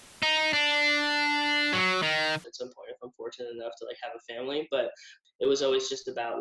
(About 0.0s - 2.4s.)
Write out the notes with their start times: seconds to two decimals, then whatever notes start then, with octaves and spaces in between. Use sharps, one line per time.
0.23 D#4
0.53 D4
1.73 F#3
2.02 D#3